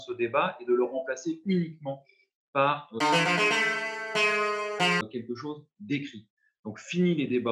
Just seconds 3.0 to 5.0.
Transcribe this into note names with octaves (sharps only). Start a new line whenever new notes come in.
D3
E3
F3
G#3
A3
G#3
F3